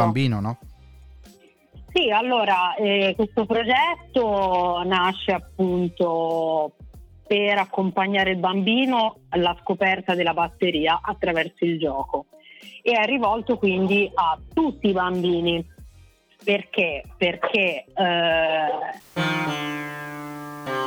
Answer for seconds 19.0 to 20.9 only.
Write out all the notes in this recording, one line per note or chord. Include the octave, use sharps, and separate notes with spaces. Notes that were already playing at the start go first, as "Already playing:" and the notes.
D#3 F3
D3
C3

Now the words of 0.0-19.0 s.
bambino, no? Sì, allora eh, questo progetto nasce appunto per accompagnare il bambino alla scoperta della batteria attraverso il gioco e è rivolto quindi a tutti i bambini perché? Perché eh,